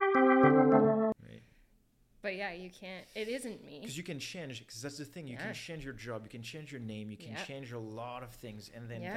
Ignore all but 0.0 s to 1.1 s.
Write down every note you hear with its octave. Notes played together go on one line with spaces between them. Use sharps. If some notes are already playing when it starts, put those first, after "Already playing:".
Already playing: G4
C4
D3
A3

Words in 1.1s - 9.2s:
right But yeah, you can't. It isn't me. because you can change because that's the thing you Yeah. can change your job you can change your name you can Yeah. change a lot of things and then Yeah.